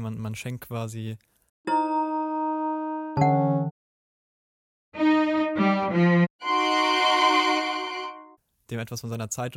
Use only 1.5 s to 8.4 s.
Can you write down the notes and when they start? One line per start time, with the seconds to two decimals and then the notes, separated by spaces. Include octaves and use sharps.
1.67 D#4 E4 C5 A#5
3.17 D3 E3 C#4 F#5 A5
4.97 D#4
5.58 G3
5.93 F3
6.44 D#4 F#4 C6 F#6 D7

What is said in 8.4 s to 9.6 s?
dem etwas von seiner Zeit